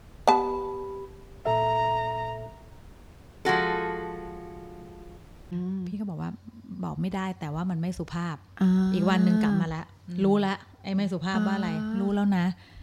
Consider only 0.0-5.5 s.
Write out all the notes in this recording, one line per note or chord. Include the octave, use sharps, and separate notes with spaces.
B3 G4 A5 B5
A#2 A4 E5 A#5
F3 G#3 F#4 A4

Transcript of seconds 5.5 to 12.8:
มพี่ก็บอกว่าบอกไม่ได้ แต่ว่ามันไม่สุภาพาอีกวันหนึ่งกลับมาแล้วรู้แล้วไอ้ไม่สุภาพว่าอะไรอ่ารู้แล้วนะ